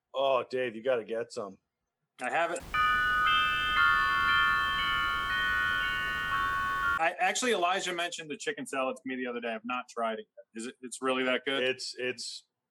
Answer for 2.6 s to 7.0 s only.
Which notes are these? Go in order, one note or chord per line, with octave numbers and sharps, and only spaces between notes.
D#6 F#6 A6 D7 F#7
E6 G6 C7 E7 G7
C#6 F6 A6 C7
A6 D7 G7
A6 C#7 F#7
F#6 A#6 D#7 G7
A6 C#7 F7
C#6 E6 G6
F6